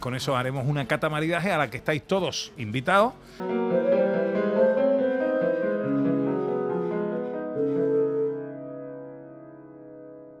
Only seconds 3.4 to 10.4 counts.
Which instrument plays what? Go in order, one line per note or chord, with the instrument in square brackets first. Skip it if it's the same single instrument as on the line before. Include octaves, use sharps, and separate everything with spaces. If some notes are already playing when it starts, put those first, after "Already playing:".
Already playing: [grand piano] F#3 B3
A#3
[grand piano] E3 [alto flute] C5
[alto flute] C#5
[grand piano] G3 [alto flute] C5
[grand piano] E3
G#3
[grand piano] A3 [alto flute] C5
[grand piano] C4 [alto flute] C#5
[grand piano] B3 [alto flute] C5
[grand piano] D#4
E3
G#3
[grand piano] C#3 [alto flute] G#4
[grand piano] E3
F#3
B3
F3
G#3
B3
D#4
[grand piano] C#3 [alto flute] A4
[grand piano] E3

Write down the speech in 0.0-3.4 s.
con eso haremos una cata maridaje a la que estáis todos invitados.